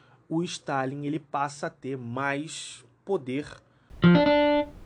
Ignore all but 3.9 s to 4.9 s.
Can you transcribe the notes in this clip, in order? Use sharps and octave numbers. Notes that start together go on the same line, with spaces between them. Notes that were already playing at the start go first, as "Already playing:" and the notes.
F3
D4
D4